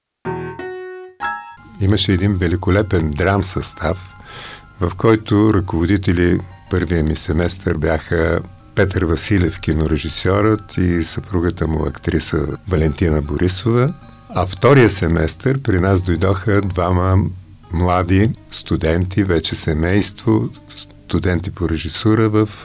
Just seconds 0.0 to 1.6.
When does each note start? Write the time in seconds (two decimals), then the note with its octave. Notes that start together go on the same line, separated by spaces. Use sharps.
0.25 E2 B2
0.59 F#4
1.20 G#5 A#5 E6 G#6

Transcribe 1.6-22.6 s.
имаше един великолепен драм състав– в който ръководители първия ми семестър бяха Петър Василев, кинорежисьорът и съпругата му актриса Валентина Борисова, А втория семестър при нас дойдоха двама млади студенти, вече семейство, студенти по режисура в